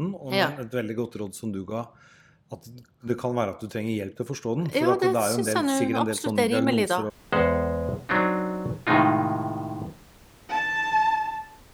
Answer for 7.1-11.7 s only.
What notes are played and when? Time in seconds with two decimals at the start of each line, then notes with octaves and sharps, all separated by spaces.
7.32 E2 G#3 C5 F#5
8.09 F#3 C4 D4 D#4
8.87 A2 C3 D#3 G#3 D#4 F4
10.50 A5